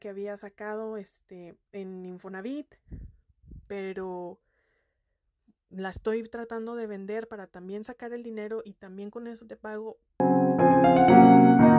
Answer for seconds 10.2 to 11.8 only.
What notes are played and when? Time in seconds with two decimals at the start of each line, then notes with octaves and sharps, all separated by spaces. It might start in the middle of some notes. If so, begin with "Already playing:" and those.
Already playing: C#3 F#3 C4 G#5
10.58 C#3 F3 C4 G#5
10.71 G#5
10.84 F5
10.96 F#5
11.08 C3 F#3 A#3 C#4 F#5
11.59 D#3 A#3 D#4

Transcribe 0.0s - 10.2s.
que había sacado este en Infonavit, pero la estoy tratando de vender para también sacar el dinero y también con eso te pago,